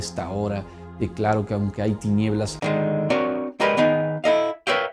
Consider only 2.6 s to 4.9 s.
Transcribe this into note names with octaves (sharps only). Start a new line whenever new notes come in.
D3 D#3 G#3
C4 D4 F#4 A#4 C#5
G#3 G4 A#4 B4 D5 B5
D#3 B3 D#4 G#4
E4 A4 D#5 F5
A#4 B4 C#5 E5 F5 G5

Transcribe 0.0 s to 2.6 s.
esta hora. Declaro que aunque hay tinieblas